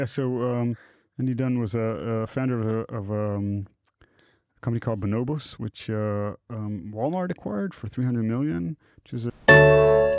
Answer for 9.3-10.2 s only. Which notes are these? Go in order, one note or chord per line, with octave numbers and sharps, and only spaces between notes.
D2 A3 C#5 A5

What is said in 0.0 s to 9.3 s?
So um, Andy Dunn was a, a founder of, a, of um, a, company called Bonobos, which uh, um, Walmart acquired for 300 million, which is a,